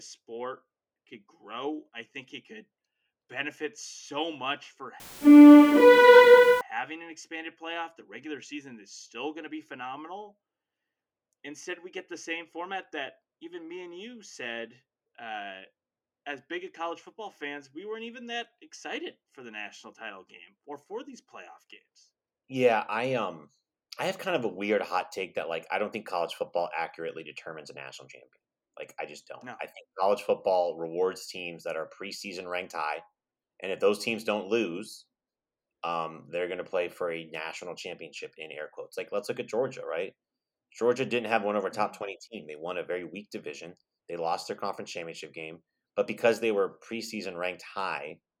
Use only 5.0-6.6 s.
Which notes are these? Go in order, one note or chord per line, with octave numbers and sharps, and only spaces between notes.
D4
B4